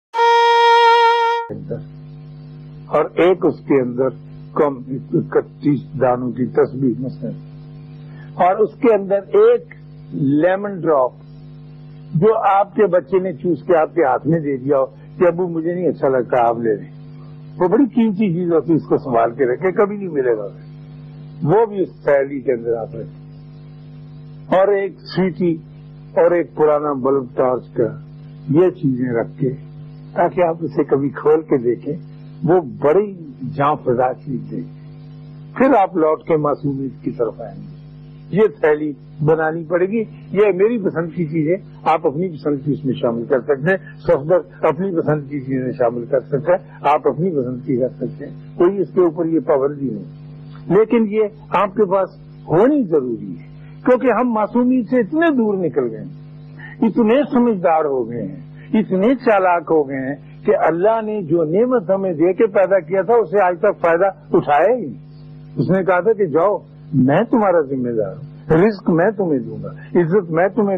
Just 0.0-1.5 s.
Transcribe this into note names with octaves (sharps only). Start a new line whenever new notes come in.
A#4